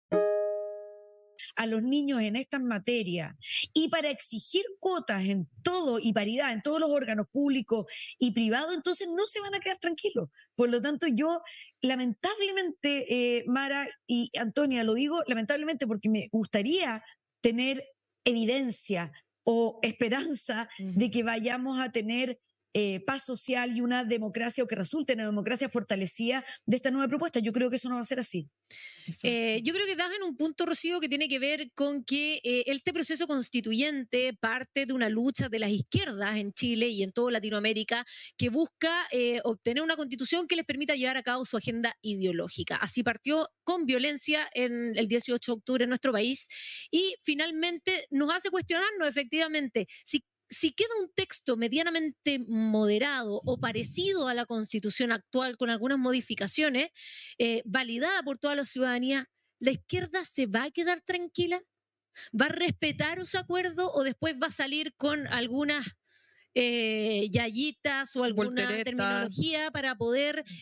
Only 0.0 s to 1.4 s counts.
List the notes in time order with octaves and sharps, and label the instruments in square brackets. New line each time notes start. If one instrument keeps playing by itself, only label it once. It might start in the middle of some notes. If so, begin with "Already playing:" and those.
[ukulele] G#4 D#5